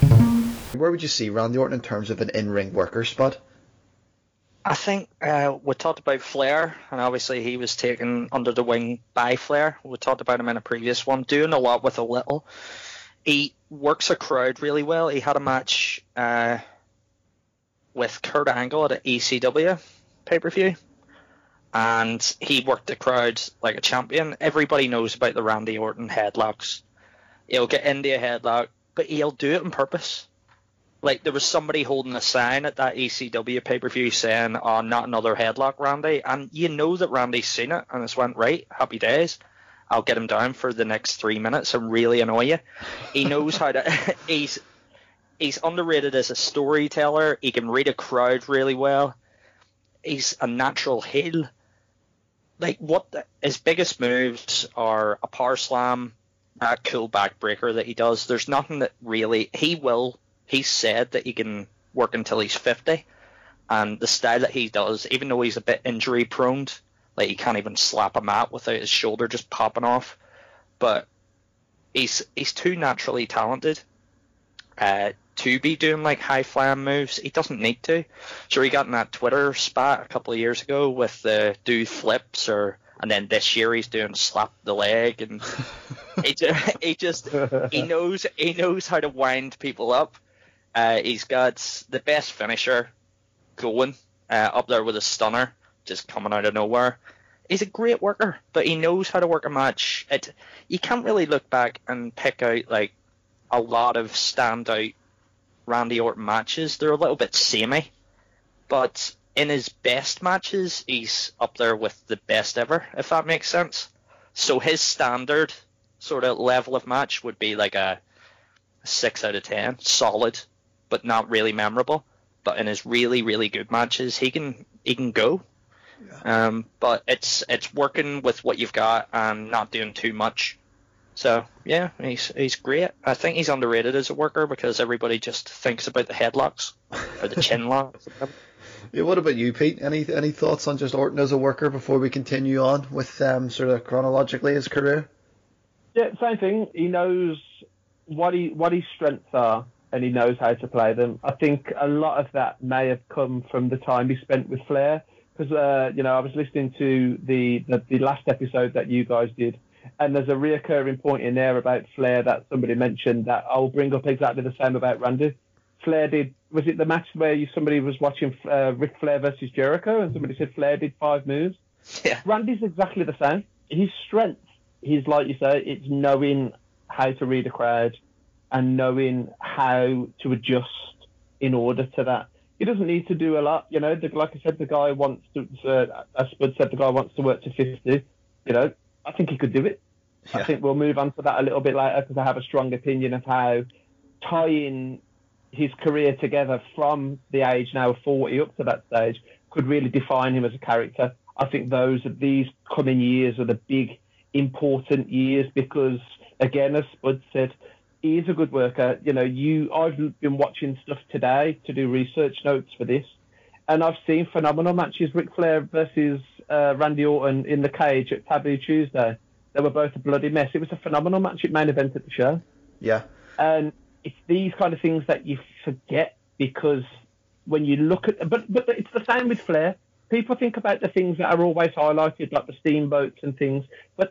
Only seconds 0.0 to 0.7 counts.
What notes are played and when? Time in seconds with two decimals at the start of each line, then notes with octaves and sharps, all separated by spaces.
0.02 C#3
0.11 A2
0.19 A#3